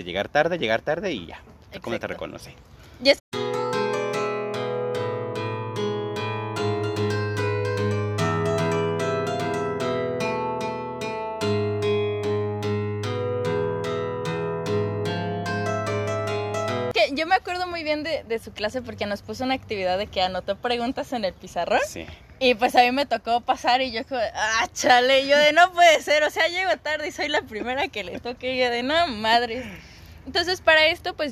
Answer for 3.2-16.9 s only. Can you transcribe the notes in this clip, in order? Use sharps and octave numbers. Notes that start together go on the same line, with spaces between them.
B2 G#4
A4
G#3 C5
D5
G#3 E5
B2
A2
A2
G#3
A2
G#2 F5
F5
G#2
C5
G#2 B4
C5
G#2
D5
E2 E5
E5
E2
D5
C3 E5
F5
E2
E5
B2 E5
A3
A3
A3
G#2 F5
G#3
G#2
G#2
B2
E2
B2 E5
E2
G#2
F3
G#2 C5
E5
G#2 D5
E5
G#3 F5
E5
B2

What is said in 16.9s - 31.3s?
que yo me acuerdo muy bien de, de su clase porque nos puso una actividad de que anotó preguntas en el pizarrón. Sí. Y pues a mí me tocó pasar y yo como, ah, chale, yo de no puede ser, o sea, llego tarde y soy la primera que le toque, y yo de no, madre. Entonces para esto pues